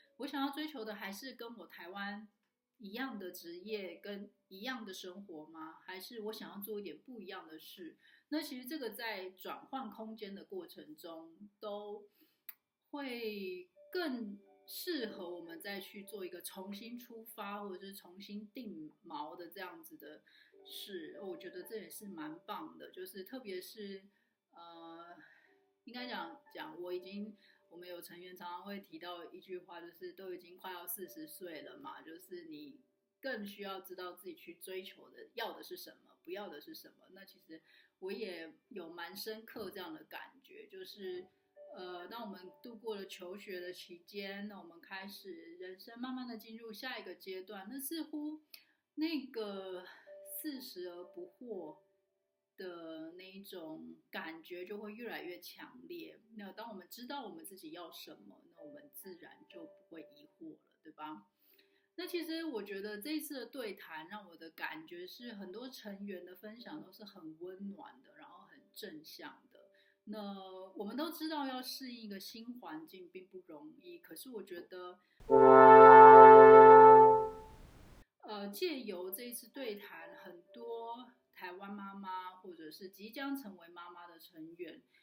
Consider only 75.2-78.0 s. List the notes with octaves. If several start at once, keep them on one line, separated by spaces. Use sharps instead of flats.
C3 A4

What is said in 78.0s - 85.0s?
呃，借由这一次对谈，很多台湾妈妈或者是即将成为妈妈的成员，